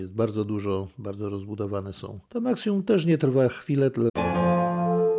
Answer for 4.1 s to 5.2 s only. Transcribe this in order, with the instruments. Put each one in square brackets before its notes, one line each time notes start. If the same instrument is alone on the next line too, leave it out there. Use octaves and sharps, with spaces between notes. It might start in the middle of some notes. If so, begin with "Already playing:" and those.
[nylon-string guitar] F2 D5 G#5
F3
[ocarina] F5
A4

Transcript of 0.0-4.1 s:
jest bardzo dużo, bardzo rozbudowane są. To maksimum też nie trwa chwilę,